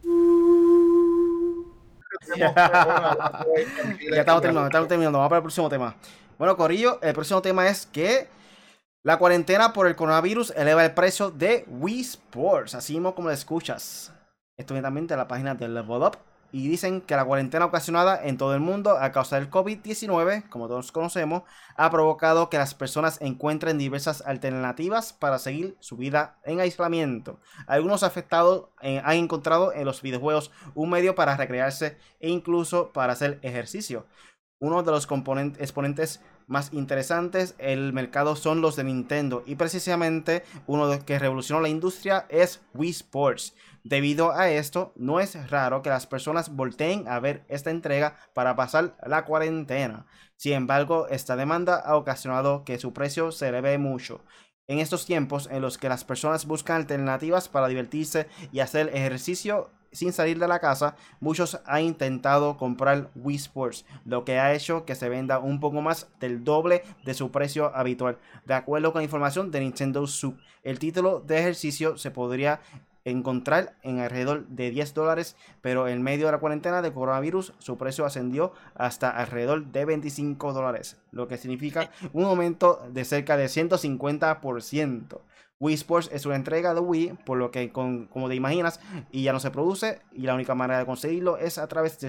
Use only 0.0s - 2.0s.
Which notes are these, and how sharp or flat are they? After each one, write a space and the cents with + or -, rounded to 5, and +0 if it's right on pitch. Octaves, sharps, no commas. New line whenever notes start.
F4 -35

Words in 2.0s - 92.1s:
ya estamos terminando, estamos terminando. Vamos para el próximo tema. Bueno, Corillo, el próximo tema es que la cuarentena por el coronavirus eleva el precio de Wii Sports, así mismo como lo escuchas. Esto también de la página de Level Up y dicen que la cuarentena ocasionada en todo el mundo a causa del COVID-19, como todos conocemos, ha provocado que las personas encuentren diversas alternativas para seguir su vida en aislamiento. Algunos afectados eh, han encontrado en los videojuegos un medio para recrearse e incluso para hacer ejercicio. Uno de los exponentes más interesantes el mercado son los de Nintendo y precisamente uno de que revolucionó la industria es Wii Sports. Debido a esto, no es raro que las personas volteen a ver esta entrega para pasar la cuarentena. Sin embargo, esta demanda ha ocasionado que su precio se eleve mucho. En estos tiempos en los que las personas buscan alternativas para divertirse y hacer ejercicio, sin salir de la casa, muchos han intentado comprar Wii Sports, lo que ha hecho que se venda un poco más del doble de su precio habitual. De acuerdo con información de Nintendo Sub, el título de ejercicio se podría encontrar en alrededor de 10 dólares, pero en medio de la cuarentena de coronavirus su precio ascendió hasta alrededor de 25 dólares, lo que significa un aumento de cerca de 150%. Wii Sports es una entrega de Wii, por lo que como te imaginas, y ya no se produce, y la única manera de conseguirlo es a través de